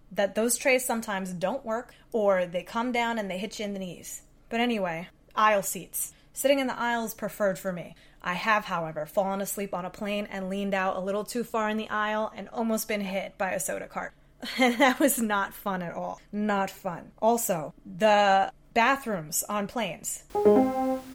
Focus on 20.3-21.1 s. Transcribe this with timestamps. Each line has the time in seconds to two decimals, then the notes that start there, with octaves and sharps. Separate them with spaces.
20.35 G#4
20.45 G#3
20.56 C4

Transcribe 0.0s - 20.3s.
That those trays sometimes don't work or they come down and they hit you in the knees. But anyway, aisle seats. Sitting in the aisle is preferred for me. I have, however, fallen asleep on a plane and leaned out a little too far in the aisle and almost been hit by a soda cart. And that was not fun at all. Not fun. Also, the bathrooms on planes.